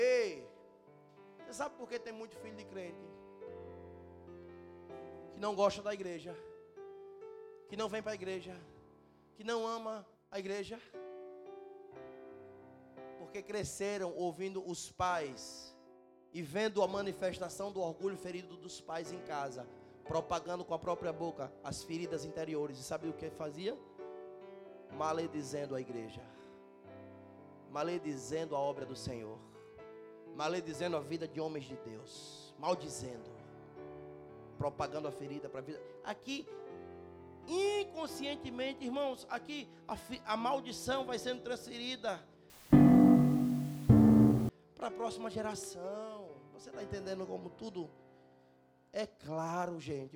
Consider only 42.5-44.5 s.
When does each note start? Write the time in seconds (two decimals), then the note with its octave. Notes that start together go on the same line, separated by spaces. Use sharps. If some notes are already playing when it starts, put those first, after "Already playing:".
42.72 D3 F#3 B3 D4
43.89 B2 A3 D4